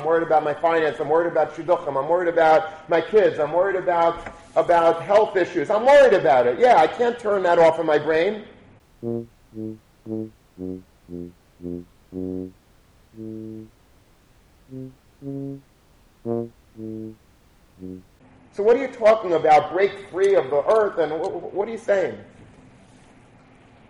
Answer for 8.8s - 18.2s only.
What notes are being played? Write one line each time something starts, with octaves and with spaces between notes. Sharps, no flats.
A#2
A2
A2
F#2
F2
F2
F#2
A2
C3
C#3
A#2
A2
F#2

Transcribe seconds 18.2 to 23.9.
So what are you talking about? Break free of the earth, and what, what are you saying?